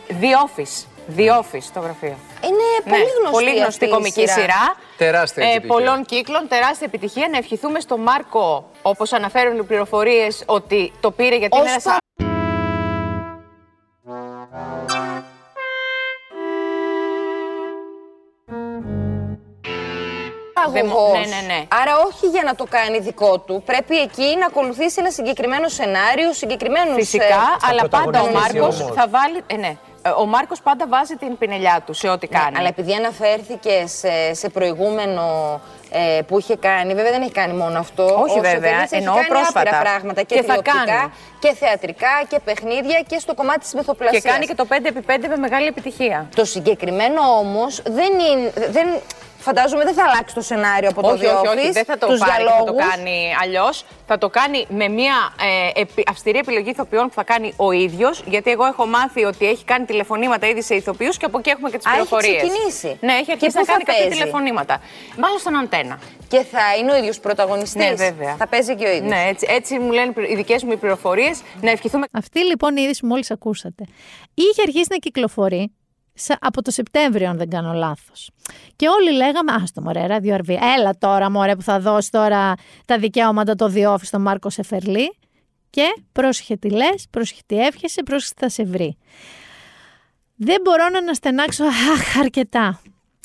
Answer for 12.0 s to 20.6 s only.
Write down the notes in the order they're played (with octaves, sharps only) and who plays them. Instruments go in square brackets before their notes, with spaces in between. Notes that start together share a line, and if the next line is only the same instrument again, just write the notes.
[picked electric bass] F2 G#2 [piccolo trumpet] E4
[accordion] B2
E2 C3
[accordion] C3 C4 F#4 [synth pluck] D6 E6 G6
[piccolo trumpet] C5
[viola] E4 G4
[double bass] A#3
G1 G#3
[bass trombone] F2 [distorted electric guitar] B2 [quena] A4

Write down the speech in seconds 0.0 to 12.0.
The Office. The Office το γραφείο. Είναι πολύ ναι, γνωστή. Πολύ γνωστή κομική σειρά. σειρά. Τεράστια ε, πολλών κύκλων, τεράστια επιτυχία. Να ευχηθούμε στον Μάρκο, όπως αναφέρουν οι πληροφορίες, ότι το πήρε γιατί είναι ένας